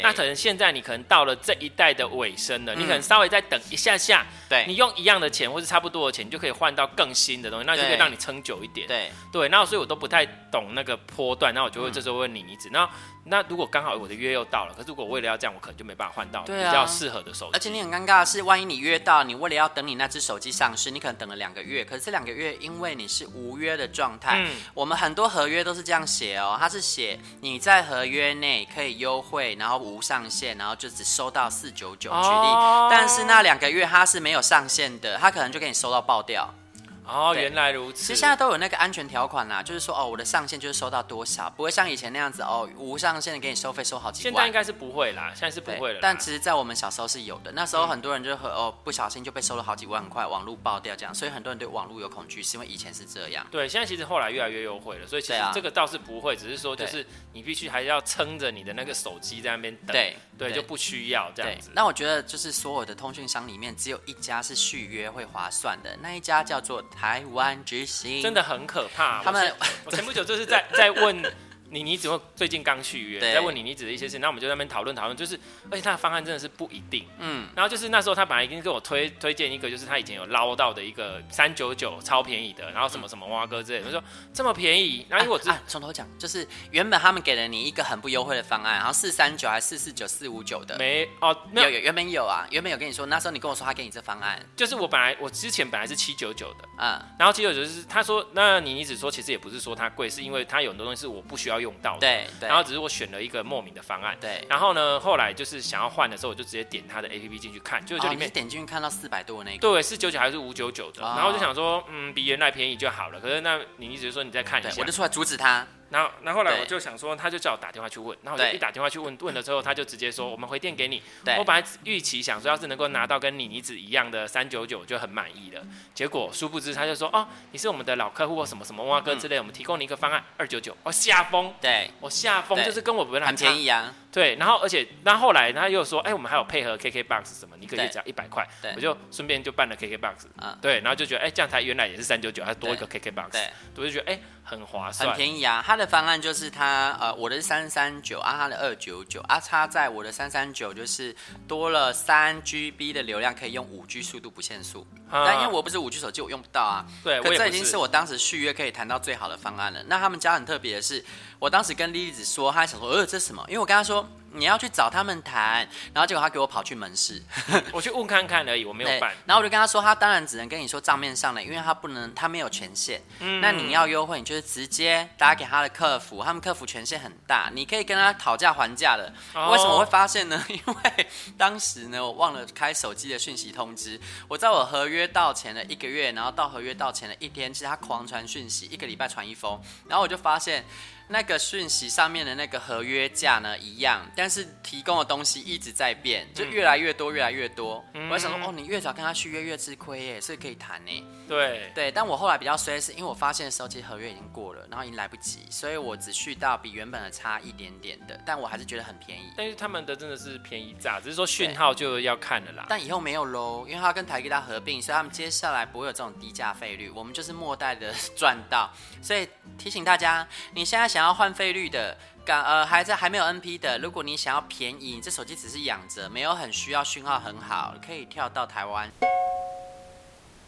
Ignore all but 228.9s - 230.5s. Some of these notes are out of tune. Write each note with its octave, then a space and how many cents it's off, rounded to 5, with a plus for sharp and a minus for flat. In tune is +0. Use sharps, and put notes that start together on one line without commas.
C#5 -40 F#5 -20